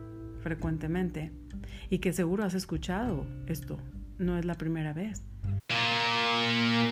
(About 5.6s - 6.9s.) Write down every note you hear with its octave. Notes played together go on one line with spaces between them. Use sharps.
A#2